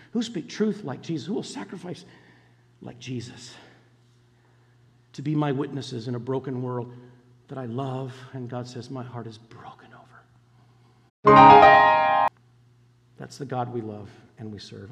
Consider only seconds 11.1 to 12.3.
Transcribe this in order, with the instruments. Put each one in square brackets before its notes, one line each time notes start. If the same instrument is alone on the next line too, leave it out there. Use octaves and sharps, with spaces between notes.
[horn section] C#3 G#3 D#4 G#4 [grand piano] C6
[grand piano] G5 A#5
F5 G#5
D#5 G5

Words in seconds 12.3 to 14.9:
That's the God we love and we serve.